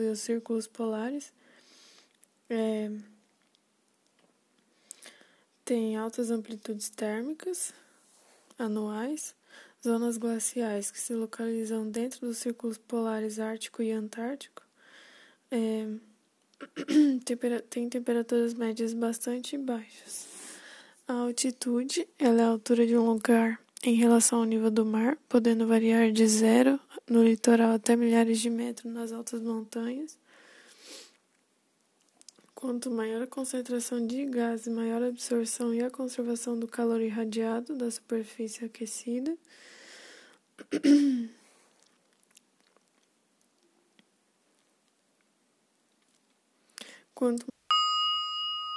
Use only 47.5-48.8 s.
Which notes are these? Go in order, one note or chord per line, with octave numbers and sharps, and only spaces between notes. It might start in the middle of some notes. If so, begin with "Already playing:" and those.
D#6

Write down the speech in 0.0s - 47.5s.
os círculos polares. É, tem altas amplitudes térmicas anuais, zonas glaciais que se localizam dentro dos círculos polares ártico e antártico. É, tem temperaturas médias bastante baixas. A altitude ela é a altura de um lugar em relação ao nível do mar, podendo variar de zero no litoral até milhares de metros nas altas montanhas. Quanto maior a concentração de gás, maior a absorção e a conservação do calor irradiado da superfície aquecida. Quanto